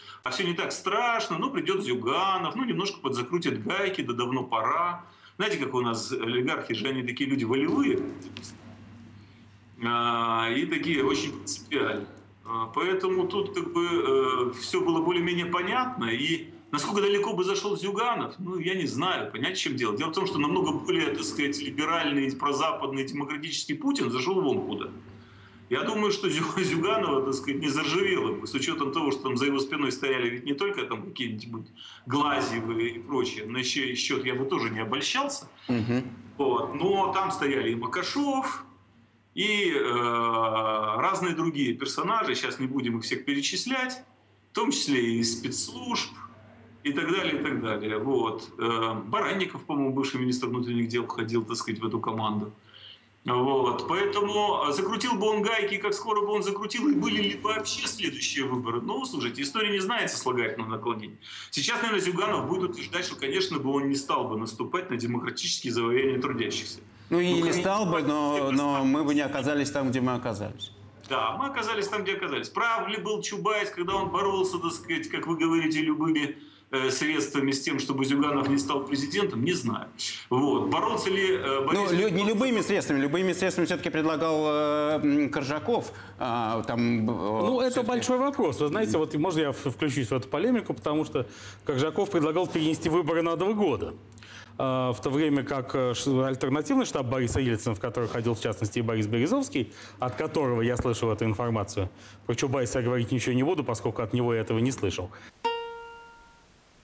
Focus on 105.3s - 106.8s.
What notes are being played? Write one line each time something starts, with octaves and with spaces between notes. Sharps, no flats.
A#4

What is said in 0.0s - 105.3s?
а все не так страшно, ну придет Зюганов, ну немножко подзакрутит гайки, да давно пора. Знаете, как у нас олигархи же, они такие люди волевые, а, и такие очень принципиальные. А, поэтому тут как бы э, все было более-менее понятно. И насколько далеко бы зашел Зюганов, ну, я не знаю, понять, чем дело. Дело в том, что намного более, так сказать, либеральный, прозападный, демократический Путин зашел вон куда. Я думаю, что Зюганова, так сказать, не заржавело бы, с учетом того, что там за его спиной стояли ведь не только там какие-нибудь Глазьевы и прочие, на еще счет я бы тоже не обольщался. Угу. Вот. Но там стояли и Макашов, и э, разные другие персонажи, сейчас не будем их всех перечислять, в том числе и спецслужб, и так далее, и так далее. Вот. Э, Баранников, по-моему, бывший министр внутренних дел, входил, так сказать, в эту команду. Вот. Поэтому закрутил бы он гайки, как скоро бы он закрутил, и были ли вообще следующие выборы. Ну, слушайте, история не знает сослагательного наклонения. Сейчас, наверное, Зюганов будет утверждать, что, конечно бы, он не стал бы наступать на демократические завоевания трудящихся. Ну и ну, не стал бы, но, но мы бы не оказались там, где мы оказались. Да, мы оказались там, где оказались. Прав ли был Чубайс, когда он боролся, так сказать, как вы говорите, любыми э, средствами с тем, чтобы Зюганов не стал президентом, не знаю. Вот. Боролся ли э, Борис... Ну, лю- не любыми средствами. Любыми средствами все-таки предлагал э, Коржаков. А, там, э, ну, это большой вопрос. Вы знаете, вот можно я включусь в эту полемику, потому что Коржаков предлагал перенести выборы на два года. А, в то время как э, альтернативный штаб Бориса Ельцина, в который ходил в частности и Борис Березовский, от которого я слышал эту информацию, про Чубайса я говорить ничего не буду, поскольку от него я этого не слышал,